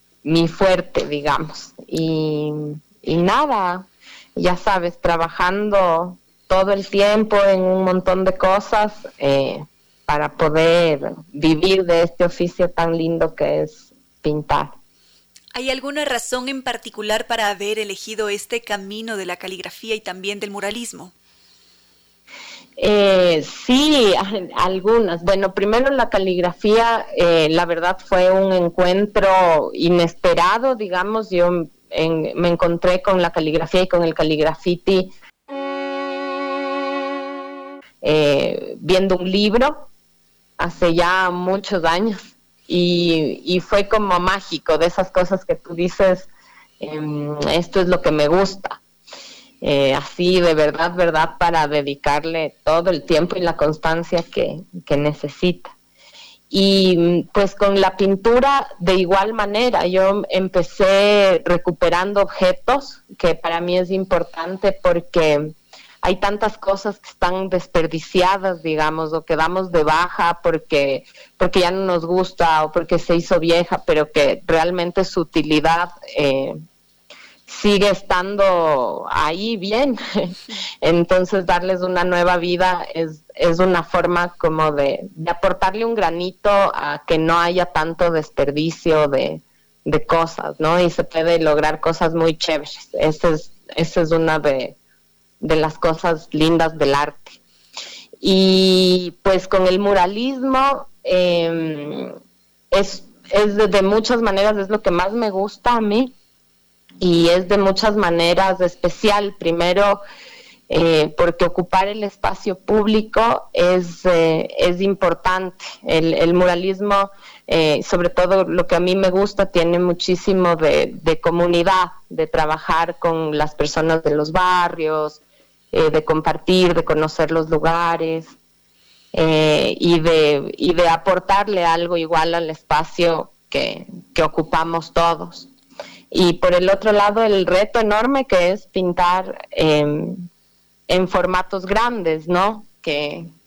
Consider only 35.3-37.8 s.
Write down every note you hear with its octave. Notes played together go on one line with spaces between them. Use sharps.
C#4 F#4